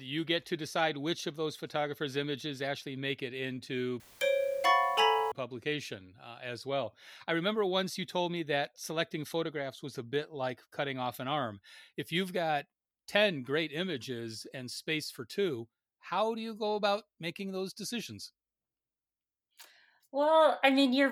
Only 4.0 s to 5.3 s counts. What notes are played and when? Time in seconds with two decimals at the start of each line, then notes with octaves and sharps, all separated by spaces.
4.21 C5 C#5 D7 G7
4.64 F5 F#5 B5 C#6 A6
4.97 A4 G#5 A#5 B5 G#6 B6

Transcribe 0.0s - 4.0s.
you get to decide which of those photographers' images actually make it into